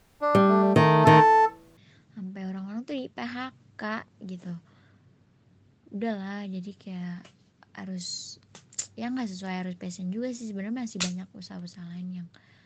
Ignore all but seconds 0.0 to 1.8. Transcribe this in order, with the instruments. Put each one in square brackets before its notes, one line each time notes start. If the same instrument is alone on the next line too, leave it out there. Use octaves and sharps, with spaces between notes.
[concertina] D4
[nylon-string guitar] G3
[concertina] A3
[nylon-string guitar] D#3 [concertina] A3
[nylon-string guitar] D#3 [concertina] A4